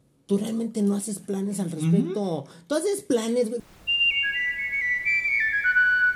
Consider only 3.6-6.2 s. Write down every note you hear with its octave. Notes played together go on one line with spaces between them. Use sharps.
F7
F7
C#7
G#6
B6
C#7
C#7
B6
D7
D7
C#7
A6
G#6
F#6
F#6